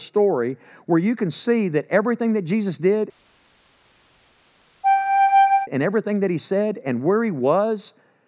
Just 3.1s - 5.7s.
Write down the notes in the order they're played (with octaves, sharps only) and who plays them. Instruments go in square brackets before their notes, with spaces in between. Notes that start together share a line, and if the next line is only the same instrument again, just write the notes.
[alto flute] G5